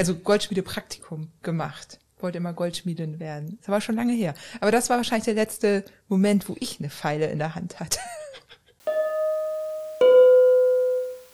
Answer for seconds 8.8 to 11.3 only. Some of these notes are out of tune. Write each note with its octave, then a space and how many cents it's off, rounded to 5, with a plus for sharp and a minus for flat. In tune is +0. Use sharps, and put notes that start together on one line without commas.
D#5 +5
B4 +40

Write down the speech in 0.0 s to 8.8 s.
also Goldschmiedepraktikum gemacht. Wollte immer Goldschmiedin werden. Das war schon lange her. Aber das war wahrscheinlich der letzte Moment, wo ich eine Pfeile in der Hand hatte.